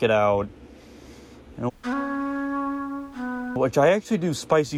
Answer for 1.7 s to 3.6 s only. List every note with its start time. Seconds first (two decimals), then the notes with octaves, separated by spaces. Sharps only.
1.84 B3
1.92 C#4
3.14 B3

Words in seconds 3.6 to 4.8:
which I actually do spicy